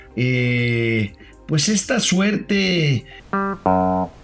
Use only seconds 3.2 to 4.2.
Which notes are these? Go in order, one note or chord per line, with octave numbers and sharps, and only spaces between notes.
G3
F#2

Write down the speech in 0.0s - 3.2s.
eh, pues esta suerte,